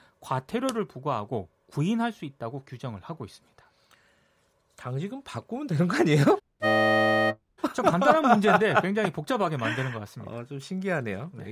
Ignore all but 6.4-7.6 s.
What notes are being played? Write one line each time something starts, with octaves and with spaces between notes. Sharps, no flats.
A2 D#5